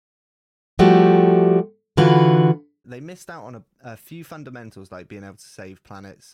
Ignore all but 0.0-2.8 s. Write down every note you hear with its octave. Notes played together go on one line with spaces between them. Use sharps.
F3 G3 A3 F#4 G4
D3 E3 F4 F#4 B4